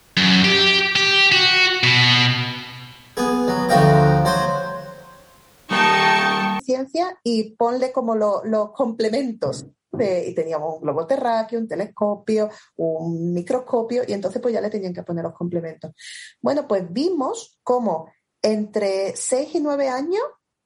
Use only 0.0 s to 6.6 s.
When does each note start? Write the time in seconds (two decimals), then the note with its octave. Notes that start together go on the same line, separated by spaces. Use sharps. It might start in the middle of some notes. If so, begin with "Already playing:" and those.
0.17 F#2
0.44 G4
0.96 G4
1.32 F#4
1.83 B2
3.17 B3 G#4
3.48 F#3
3.69 D2 F3 F#4 F5 G5 A#5
4.25 F#3 C5 C6
5.71 G3 A#3 D#4 G5 A5 C#6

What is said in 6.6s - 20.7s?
ciencia y ponle como los complementos y teníamos un globo terráqueo, un telescopio, un microscopio, y entonces pues ya le tenían que poner los complementos. Bueno, pues vimos cómo entre 6 y 9 años